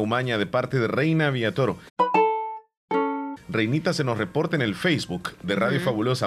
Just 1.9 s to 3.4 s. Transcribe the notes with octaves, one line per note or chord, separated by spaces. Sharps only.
B4 B5
A4 A5
C#4 A4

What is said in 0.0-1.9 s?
Umaña de parte de Reina Villatoro.